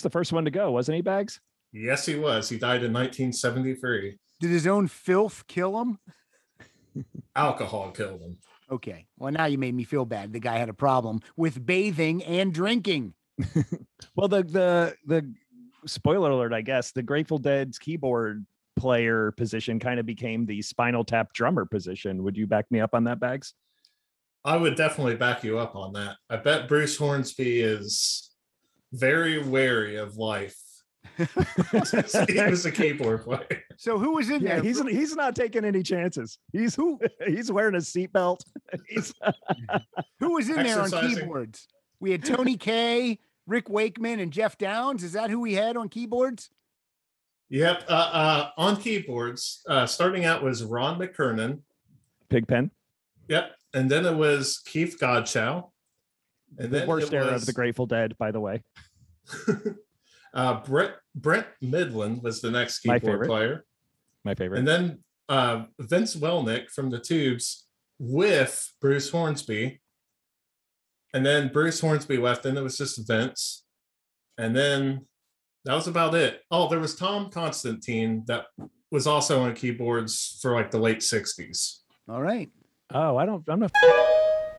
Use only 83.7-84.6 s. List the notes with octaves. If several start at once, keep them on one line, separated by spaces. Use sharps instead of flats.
G#5
B4
D5
D#5